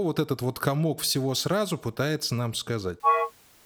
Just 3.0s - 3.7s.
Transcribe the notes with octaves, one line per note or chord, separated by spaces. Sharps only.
A#4 E5 G#5 C#6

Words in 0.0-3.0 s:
вот этот вот комок всего сразу пытается нам сказать,